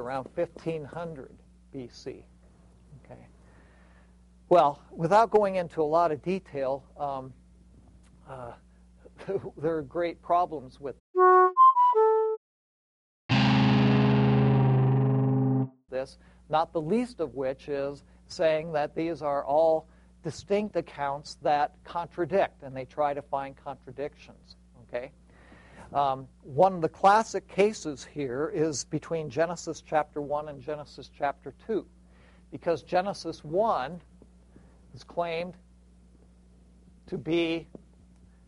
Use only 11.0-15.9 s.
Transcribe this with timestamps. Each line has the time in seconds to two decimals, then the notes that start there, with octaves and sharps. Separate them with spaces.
11.15 F#4
11.57 C6
11.75 B5
11.94 A4
13.31 C3 G#3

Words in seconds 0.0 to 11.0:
around 1500 BC. Okay. Well, without going into a lot of detail, um, uh, there are great problems with